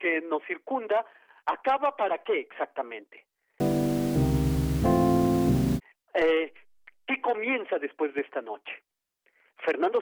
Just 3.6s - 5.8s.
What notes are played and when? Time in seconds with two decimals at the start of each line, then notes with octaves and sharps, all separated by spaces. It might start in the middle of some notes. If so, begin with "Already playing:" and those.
Already playing: D3 G3 B3 E4
4.15 C#2 C3 D#3
4.82 G#2 E3 A3 C4 F4
5.47 C2 C3 D#3 F#3 A#3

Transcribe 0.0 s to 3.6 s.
que nos circunda, acaba para qué exactamente?